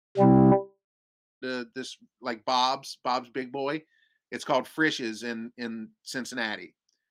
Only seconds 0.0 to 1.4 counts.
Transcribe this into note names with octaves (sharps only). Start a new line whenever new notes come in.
C3 G3 C4 E4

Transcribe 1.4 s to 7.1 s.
to this like Bob's Bob's Big Boy. It's called Frisch's in in Cincinnati.